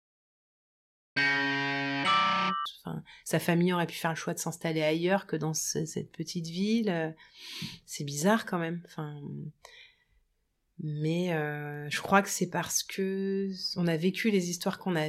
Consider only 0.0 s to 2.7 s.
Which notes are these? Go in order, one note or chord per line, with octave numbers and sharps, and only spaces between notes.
C#3 G6 A#6
F#3 D5 D6 E6 F#7